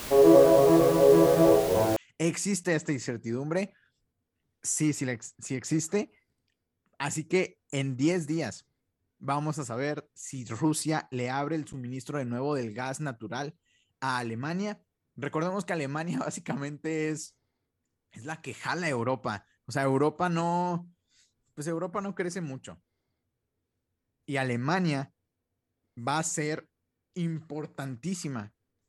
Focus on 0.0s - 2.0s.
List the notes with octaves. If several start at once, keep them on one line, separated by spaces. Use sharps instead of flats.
C#3
E3
C#3
E3
C#3
E3
C#3
E3
C#3
E3
C#3
E3
A2 C#3
F#2
A2